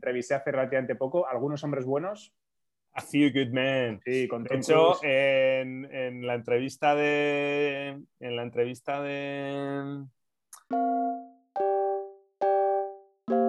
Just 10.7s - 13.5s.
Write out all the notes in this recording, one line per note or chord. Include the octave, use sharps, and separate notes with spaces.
C4 A#4 F5
G4 D5 G5
G4 D5 G5
A#3 G4 C5 F5